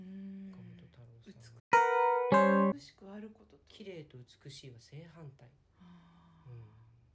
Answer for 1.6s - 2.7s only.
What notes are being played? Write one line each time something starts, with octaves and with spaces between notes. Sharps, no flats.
A#4 B4 F#5
G3 C#4 C5 C#5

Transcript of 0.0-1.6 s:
うん。岡本太郎さんは。